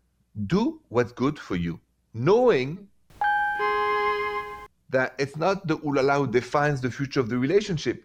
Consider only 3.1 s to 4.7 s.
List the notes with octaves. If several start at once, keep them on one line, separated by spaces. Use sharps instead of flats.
G#5 G6
G#4 C6